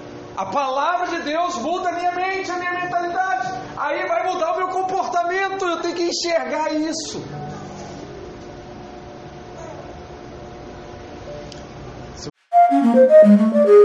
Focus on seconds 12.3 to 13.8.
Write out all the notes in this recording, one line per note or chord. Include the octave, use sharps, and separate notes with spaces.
F5
C#4
A#3
C5
D#5
G#3
A3
D5
G#4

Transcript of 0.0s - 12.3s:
A palavra de Deus muda a minha mente, a minha mentalidade. Aí vai mudar o meu comportamento. Eu tenho que enxergar isso. Se